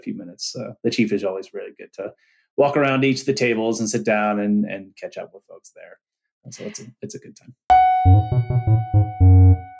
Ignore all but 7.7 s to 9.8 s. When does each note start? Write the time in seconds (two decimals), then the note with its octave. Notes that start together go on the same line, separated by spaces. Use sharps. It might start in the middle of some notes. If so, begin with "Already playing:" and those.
Already playing: F#5
8.05 F#2
8.14 G#2
8.32 B2
8.50 B2
8.67 A2
8.94 G#2
9.20 F#2